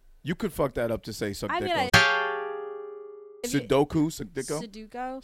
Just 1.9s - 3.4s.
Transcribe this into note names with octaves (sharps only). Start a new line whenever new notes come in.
G4 G#4 C#5 F5 G5 A5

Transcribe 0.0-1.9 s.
you could fuck that up to say suck I mean, dicko.